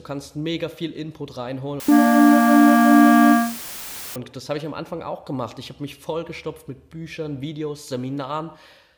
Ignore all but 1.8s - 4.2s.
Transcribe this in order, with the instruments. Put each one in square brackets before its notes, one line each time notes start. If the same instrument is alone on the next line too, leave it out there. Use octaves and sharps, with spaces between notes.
[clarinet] A#3 [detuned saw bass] D4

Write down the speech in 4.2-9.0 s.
Und das habe ich am Anfang auch gemacht. Ich habe mich vollgestopft mit Büchern, Videos, Seminaren.